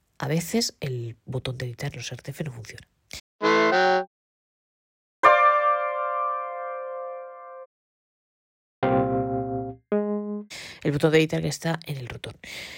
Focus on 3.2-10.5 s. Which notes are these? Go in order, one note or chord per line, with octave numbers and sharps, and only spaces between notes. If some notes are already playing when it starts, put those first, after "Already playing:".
E3 A3 C6
F#3 G5
C5 D5 F5 D6
C2 A#2 C4 G4 F5
G#3